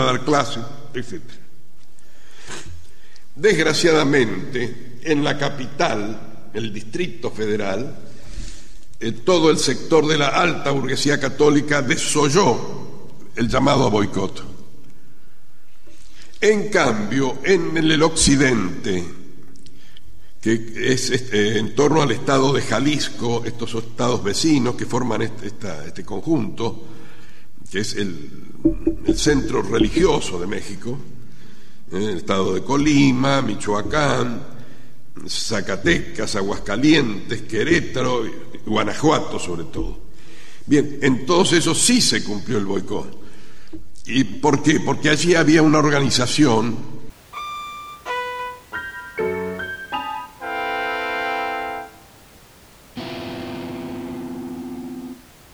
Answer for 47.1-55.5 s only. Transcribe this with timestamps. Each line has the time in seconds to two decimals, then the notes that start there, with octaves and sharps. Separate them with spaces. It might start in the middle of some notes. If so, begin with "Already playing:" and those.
47.34 D6
48.05 B4
48.72 B5 F6 G6 A#6
49.18 F#2 F#3 A4 C#7
49.59 G6
49.92 G#5 A5 B5 D#6 F7
50.42 C4 E4 A4 B4 F5 G5
52.97 B3 C4 E4 F4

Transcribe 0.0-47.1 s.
a dar clases, etc. Desgraciadamente, en la capital, el Distrito Federal, eh, todo el sector de la alta burguesía católica desoyó el llamado a boicot. En cambio, en el occidente, que es este, en torno al estado de Jalisco, estos estados vecinos que forman este, este conjunto, que es el, centro religioso de México, ¿eh? el estado de Colima, Michoacán, Zacatecas, Aguascalientes, Querétaro, Guanajuato sobre todo. Bien, en todos esos sí se cumplió el boicot. ¿Y por qué? Porque allí había una organización,